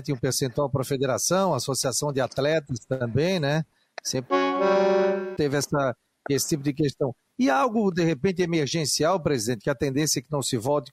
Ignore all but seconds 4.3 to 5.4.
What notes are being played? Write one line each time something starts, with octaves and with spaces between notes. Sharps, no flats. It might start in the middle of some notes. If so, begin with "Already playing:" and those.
C#4 F#4
F#3 G3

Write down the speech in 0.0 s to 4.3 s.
Tinha um percentual para a federação, associação de atletas também, né? Sempre